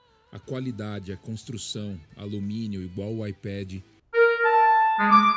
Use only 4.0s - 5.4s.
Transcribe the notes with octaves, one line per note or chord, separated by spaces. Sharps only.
A#4
A5
G#3
D6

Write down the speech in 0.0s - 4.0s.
A qualidade, a construção, alumínio, igual o iPad,